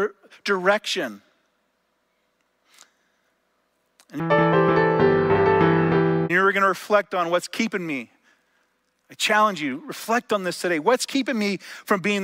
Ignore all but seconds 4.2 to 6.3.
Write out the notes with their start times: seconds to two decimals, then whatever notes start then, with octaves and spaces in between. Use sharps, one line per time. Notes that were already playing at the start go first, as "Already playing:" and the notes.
Already playing: E3
4.30 A4 D5
4.38 E3
4.53 G4 C5
4.68 E3
4.76 A4
4.99 G1 G4
5.30 G2 G4
5.46 A4
5.61 E3
5.92 E3 G4